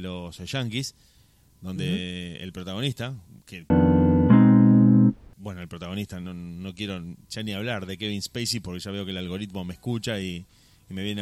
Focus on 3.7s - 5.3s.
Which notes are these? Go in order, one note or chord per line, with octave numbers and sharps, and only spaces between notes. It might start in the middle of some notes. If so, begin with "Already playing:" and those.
Already playing: F2 D#3 B3 D4
B2 G#3 C4 D#4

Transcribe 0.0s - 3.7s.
los yankees, donde el protagonista, que